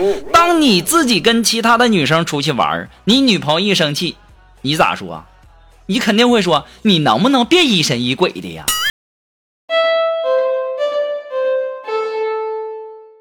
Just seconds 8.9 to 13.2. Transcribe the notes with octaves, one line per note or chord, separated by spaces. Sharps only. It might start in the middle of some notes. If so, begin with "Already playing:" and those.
E5
C5
D5
C5
A4